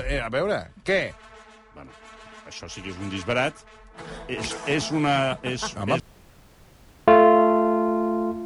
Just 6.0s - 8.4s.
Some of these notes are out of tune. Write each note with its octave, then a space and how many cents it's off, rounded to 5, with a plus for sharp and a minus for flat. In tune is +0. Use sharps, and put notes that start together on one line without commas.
A3 +0 F4 -10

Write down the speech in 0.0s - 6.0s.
Eh, a veure, què? Bueno, això sí que és un disbarat. És, és una... És, Home, és...